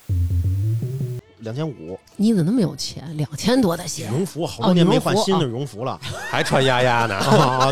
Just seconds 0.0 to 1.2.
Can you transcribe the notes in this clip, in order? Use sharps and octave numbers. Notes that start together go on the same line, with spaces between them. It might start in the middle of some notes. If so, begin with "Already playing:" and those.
F#2
F2
F2
F#2
G2
A2
A#2
B2
C3
B2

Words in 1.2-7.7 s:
两千五。你怎么那么有钱？两千多的鞋羽，绒服好多年没换哦羽绒服新的羽绒服了 还穿丫丫呢。啊！